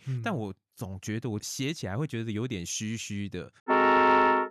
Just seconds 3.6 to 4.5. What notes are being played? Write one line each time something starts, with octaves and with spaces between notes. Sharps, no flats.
G#3 C4 F#4 A4 A#4 A#5